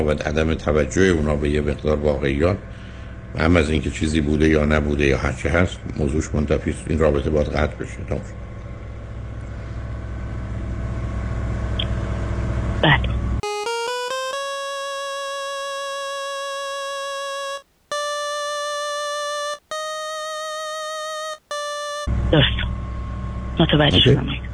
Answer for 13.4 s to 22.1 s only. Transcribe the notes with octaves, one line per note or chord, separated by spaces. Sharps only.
G#4
A#4
B4
C5
C#5
D5
D#5
D5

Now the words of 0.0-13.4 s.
و عدم توجه اونا به یه مقدار واقعیات و هم از اینکه چیزی بوده یا نبوده یا هرچی هست موضوعش منتفی این رابطه باید قطع بشه. تموم شد. بله.